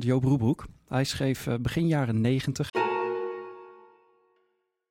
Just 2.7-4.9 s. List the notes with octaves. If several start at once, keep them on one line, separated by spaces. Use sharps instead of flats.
F#4 A#4 G#5 A5